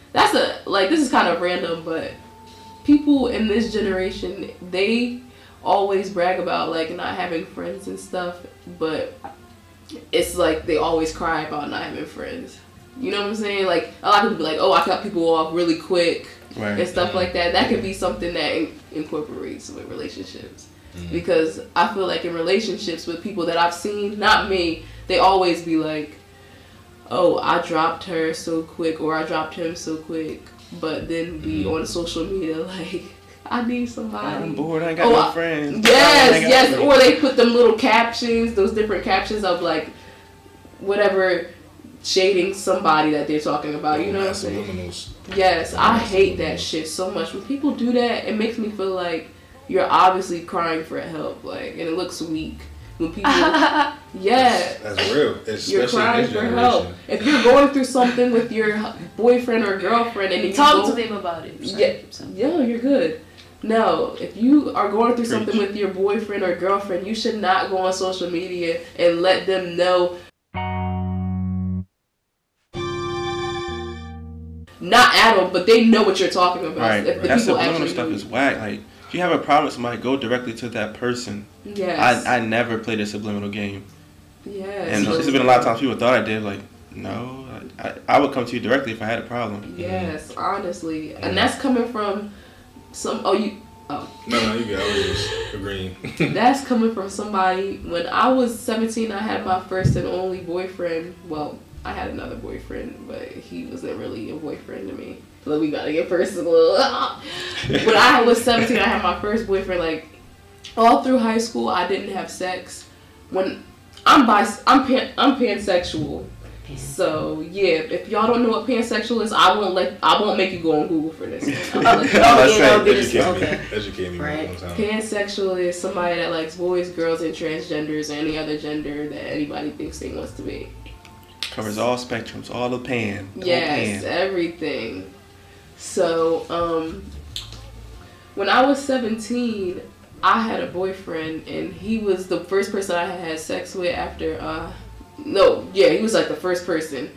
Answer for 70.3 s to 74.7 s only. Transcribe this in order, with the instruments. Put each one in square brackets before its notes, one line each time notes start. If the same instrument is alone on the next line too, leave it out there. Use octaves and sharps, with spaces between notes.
[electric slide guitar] F#2 F#3 D#5 F#5 A#5
[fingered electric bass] E1 G2 C#3 [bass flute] F4 [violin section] G5 D6 A6
[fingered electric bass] E2 A#3